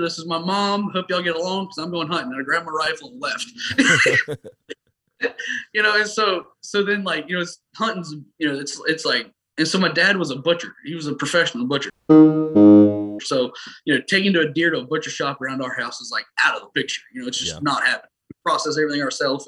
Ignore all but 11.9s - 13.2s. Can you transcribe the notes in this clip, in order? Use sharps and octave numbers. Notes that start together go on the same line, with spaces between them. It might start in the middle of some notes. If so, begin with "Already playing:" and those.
D#3
G#2